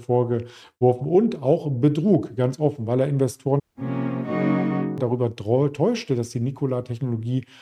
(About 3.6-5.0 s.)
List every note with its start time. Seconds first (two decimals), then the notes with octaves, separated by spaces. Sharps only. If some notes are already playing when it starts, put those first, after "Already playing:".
3.79 C3 F3 A#3 C#4
4.26 C#3 F#3 A#3 D#4 F#4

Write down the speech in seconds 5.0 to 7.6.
darüber täuschte, dass die Nikola-Technologie